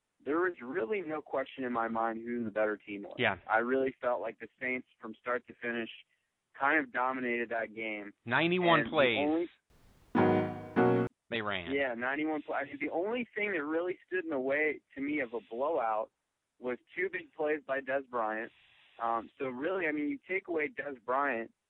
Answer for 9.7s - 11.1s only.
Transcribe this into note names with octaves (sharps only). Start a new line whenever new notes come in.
G#2 D#3 F#3 B3
B2 F#3 A#3 C#4 F#4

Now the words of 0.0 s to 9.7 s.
there was really no question in my mind who the better team was. Yeah. I really felt like the Saints from start to finish kind of dominated that game. 91 And plays only-